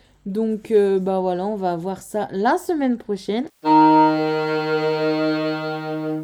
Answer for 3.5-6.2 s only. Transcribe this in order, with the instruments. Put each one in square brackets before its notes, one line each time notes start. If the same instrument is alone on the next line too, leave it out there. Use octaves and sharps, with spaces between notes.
[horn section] D#3 [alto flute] A#5
[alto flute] A#4